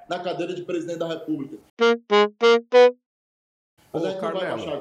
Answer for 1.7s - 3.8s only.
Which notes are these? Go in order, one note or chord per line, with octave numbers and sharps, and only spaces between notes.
A#3
G#3
A#3
B3